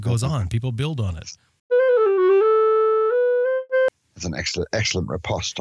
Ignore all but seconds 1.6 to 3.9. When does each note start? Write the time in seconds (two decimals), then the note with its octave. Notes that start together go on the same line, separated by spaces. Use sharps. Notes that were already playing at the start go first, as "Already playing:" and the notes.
1.71 B4
1.79 C5
1.89 B4
1.97 A4
2.06 G4
2.18 F#4
2.29 G4
2.41 A4
3.11 B4
3.45 C5
3.72 C5